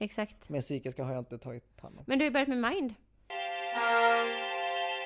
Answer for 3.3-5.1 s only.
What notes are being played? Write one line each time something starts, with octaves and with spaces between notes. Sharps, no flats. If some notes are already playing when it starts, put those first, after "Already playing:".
Already playing: G4 C5 F5 A5
A#3 A#4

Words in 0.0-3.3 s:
exakt. Men psykiska har jag inte tagit hand om. Men du har ju börjat med Mind.